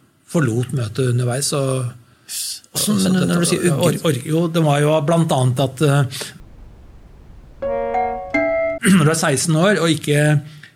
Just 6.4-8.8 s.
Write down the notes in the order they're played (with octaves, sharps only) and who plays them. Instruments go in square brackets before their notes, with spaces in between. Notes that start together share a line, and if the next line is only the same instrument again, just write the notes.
[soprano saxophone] A#3 [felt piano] C#5
[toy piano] F#5
[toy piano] D4 [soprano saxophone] E5 [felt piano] C7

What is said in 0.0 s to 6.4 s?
forlot møtet underveis. og men når du sier uggen? Or, jo, det var jo annet at uh,